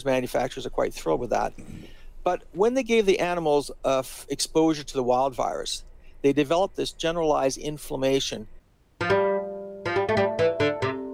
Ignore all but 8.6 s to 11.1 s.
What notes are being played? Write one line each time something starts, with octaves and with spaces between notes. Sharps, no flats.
F3
G3
F3
G3
A3
G3
E3
D3
C3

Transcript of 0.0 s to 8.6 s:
manufacturers are quite thrilled with that. But when they gave the animals uh, exposure to the wild virus, they developed this generalized inflammation